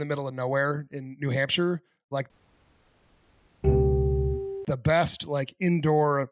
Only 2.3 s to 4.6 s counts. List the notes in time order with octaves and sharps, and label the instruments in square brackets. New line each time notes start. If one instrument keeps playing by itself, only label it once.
[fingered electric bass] C#2 B2 [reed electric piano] G4